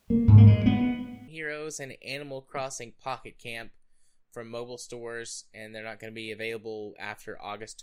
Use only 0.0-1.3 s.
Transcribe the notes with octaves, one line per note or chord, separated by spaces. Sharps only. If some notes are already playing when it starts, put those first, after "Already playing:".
A#3
G#2
A#3
G#3
B3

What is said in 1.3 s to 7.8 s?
Heroes and Animal Crossing Pocket Camp from mobile stores, and they're not going to be available after August